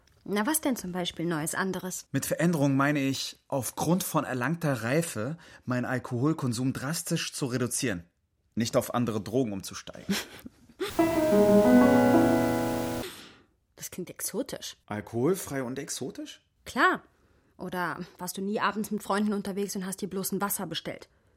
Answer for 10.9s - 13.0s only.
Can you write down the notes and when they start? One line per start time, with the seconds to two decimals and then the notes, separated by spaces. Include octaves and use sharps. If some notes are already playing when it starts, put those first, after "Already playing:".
10.99 E4
11.15 D#4
11.32 G#3
11.48 G#3
11.65 B3
11.81 C#4
12.14 E4